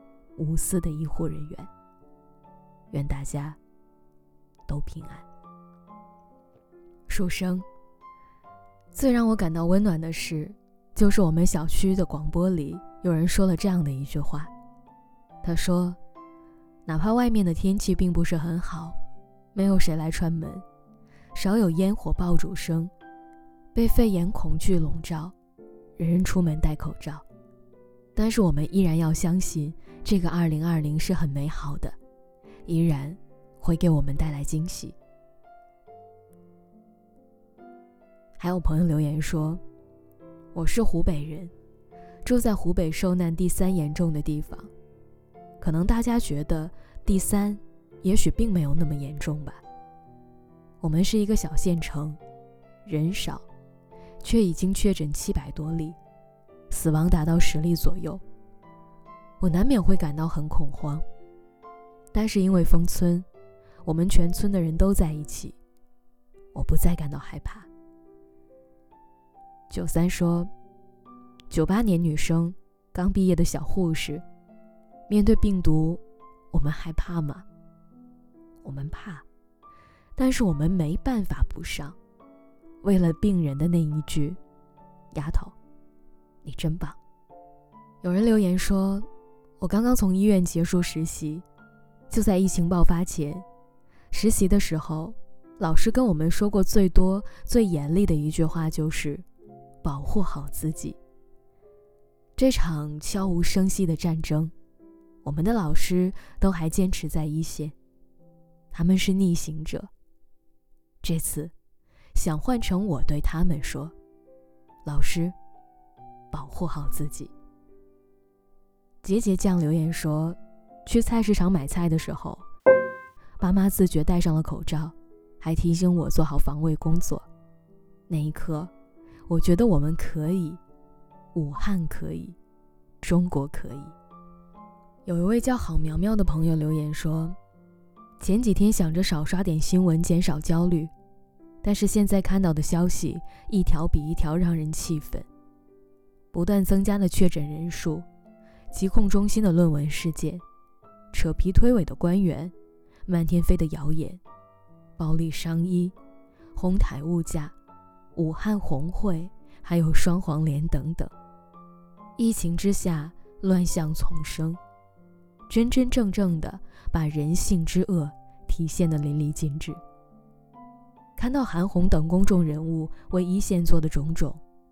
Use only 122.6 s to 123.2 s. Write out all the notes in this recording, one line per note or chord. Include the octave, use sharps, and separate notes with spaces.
C5